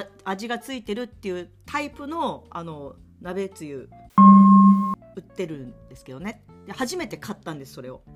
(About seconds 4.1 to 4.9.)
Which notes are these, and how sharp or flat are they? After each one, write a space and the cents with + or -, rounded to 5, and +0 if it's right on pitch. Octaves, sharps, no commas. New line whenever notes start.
G3 +0 C6 +40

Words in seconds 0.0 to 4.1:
味がついてるっていうタイプの、あの、鍋つゆ